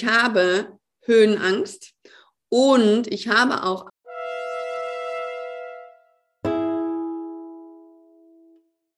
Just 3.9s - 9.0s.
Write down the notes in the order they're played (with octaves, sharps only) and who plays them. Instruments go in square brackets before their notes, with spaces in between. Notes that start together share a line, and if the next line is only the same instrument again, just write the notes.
[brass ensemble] B4 E5 F5
[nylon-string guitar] E4 G#4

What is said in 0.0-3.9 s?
habe Höhenangst und ich habe auch